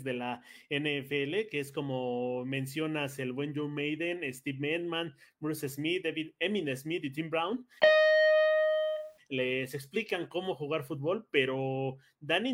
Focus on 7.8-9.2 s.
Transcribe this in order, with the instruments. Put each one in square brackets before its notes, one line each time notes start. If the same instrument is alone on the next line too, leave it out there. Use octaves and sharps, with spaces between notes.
[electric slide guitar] D#5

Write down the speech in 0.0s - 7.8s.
de la NFL, que es como mencionas el buen Joe Maiden, Steve Manman, Bruce Smith, David Emin Smith y Tim Brown.